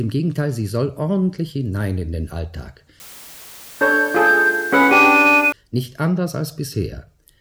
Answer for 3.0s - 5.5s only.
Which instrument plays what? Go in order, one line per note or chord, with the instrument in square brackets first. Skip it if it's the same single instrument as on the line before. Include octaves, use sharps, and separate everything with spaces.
[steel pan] D4 A4 C#5 [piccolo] G6
[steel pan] F4 G#4 A4
[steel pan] C#4 G#4 B4 [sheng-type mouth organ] F#5
[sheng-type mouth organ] D4 [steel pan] G4 G5 [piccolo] D#7